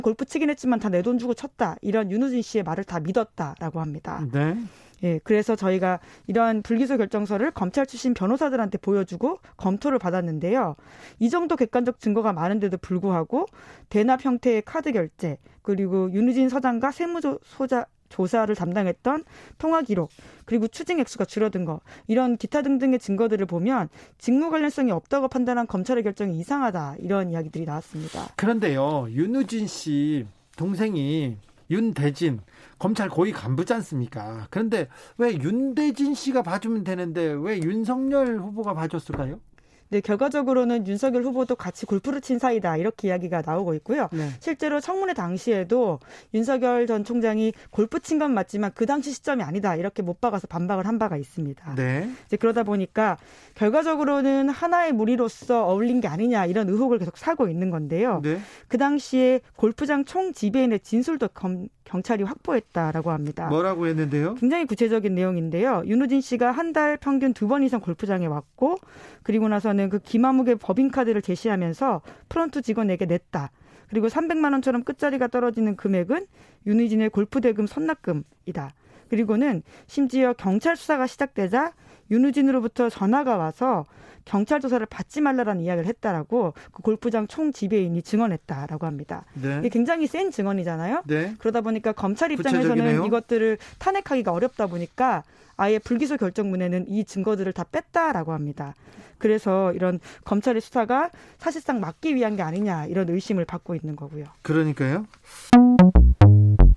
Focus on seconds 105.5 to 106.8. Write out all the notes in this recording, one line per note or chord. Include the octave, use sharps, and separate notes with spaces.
B3
F#3
B1
G#2
F#1